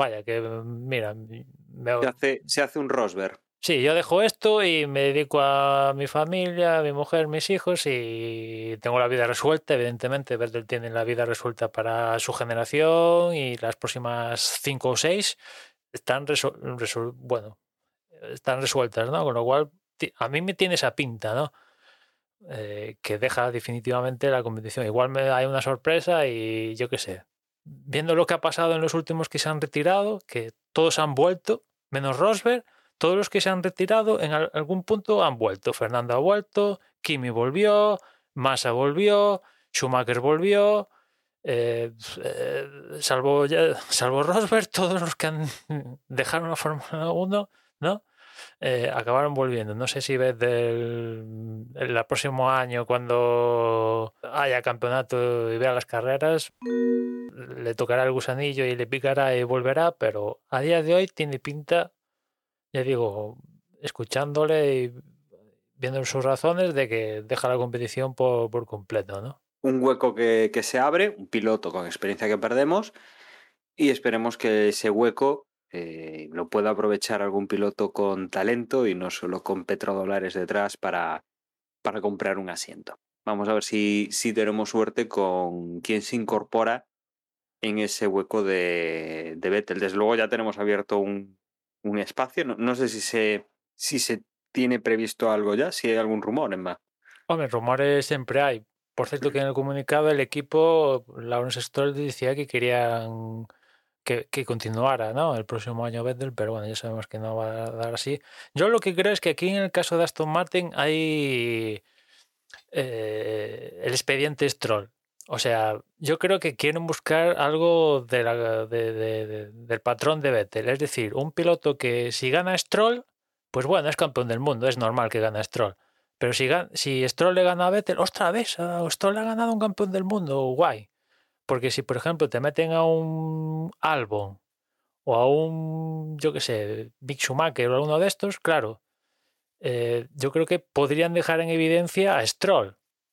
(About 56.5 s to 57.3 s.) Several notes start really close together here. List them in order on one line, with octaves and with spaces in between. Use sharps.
B3 A#4 F#4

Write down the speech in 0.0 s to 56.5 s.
Vaya, que mira, me- hace, se hace un Rosberg. Sí, yo dejo esto y me dedico a mi familia, a mi mujer, mis hijos y tengo la vida resuelta. Evidentemente, Vettel tiene la vida resuelta para su generación y las próximas cinco o seis están bueno, están resueltas, ¿no? Con lo cual, a mí me tiene esa pinta, ¿no? Eh, que deja definitivamente la competición. Igual me hay una sorpresa y yo qué sé. Viendo lo que ha pasado en los últimos que se han retirado, que todos han vuelto, menos Rosberg, todos los que se han retirado en al- algún punto han vuelto. Fernando ha vuelto, Kimi volvió, Massa volvió, Schumacher volvió, eh, eh, salvo, salvo Rosberg, todos los que han dejaron la Fórmula 1, ¿no? Eh, acabaron volviendo. No sé si ves del el próximo año, cuando haya campeonato y vea las carreras,